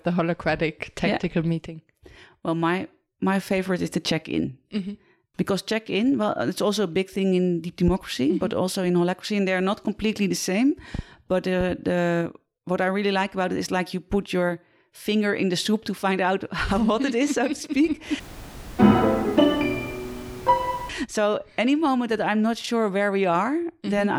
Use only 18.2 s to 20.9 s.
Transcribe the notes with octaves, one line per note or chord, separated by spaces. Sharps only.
G#1 C#2 A2 A#3 B3 F#4
A3 C4 E4
G#4
F#3 D4 D5 F#7
B2 D7
C5 B5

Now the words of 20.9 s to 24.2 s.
So any moment that I'm not sure where we are, then mm-hmm.